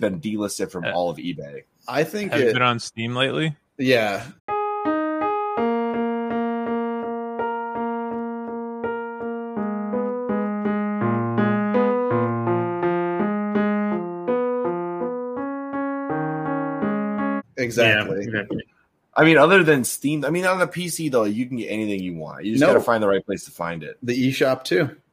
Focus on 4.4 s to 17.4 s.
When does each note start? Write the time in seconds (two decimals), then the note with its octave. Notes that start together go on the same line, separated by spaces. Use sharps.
4.48 G#4
4.85 D#4
5.21 G#4
5.57 A#3
5.94 A#3
6.30 A#3
6.66 A#3
7.03 A#3
7.39 A#4
7.75 A#3
8.11 A#3
8.47 A#3
8.84 A#4
9.20 A#3
9.57 G#3
9.93 B3
10.29 G#3
10.65 G#3
11.01 A#2
11.38 G#3
11.74 B3
12.10 A#2
12.47 F3
12.83 F3
13.19 G#3
13.55 G#3
13.91 F3
14.28 B3
14.64 F3
15.01 B3
15.37 C#4
15.73 C#4
16.10 D#3
16.45 C#4
16.82 G#3
17.18 C#4